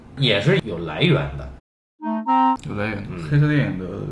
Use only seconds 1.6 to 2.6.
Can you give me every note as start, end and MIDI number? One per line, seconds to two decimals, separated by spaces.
2.02 2.19 57
2.02 2.19 63
2.27 2.52 60
2.27 2.51 82